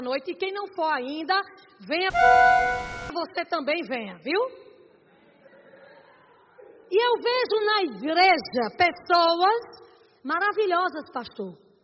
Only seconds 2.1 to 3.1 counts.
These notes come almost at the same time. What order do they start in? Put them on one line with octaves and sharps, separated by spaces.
F5 F#5 B4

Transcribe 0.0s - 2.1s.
noite. E quem não for ainda, venha